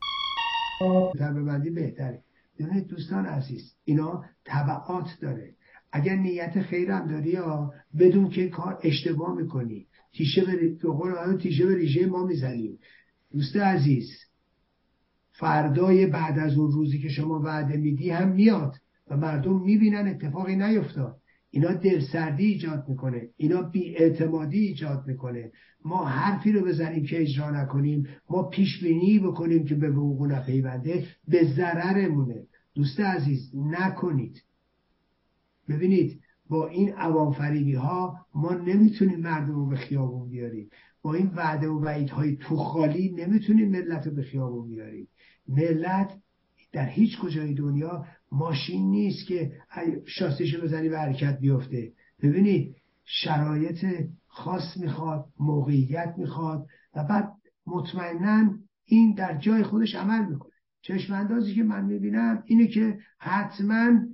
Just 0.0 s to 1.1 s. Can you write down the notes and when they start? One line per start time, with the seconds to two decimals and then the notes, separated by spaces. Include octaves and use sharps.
0.02 C#6
0.37 A#5
0.81 F#3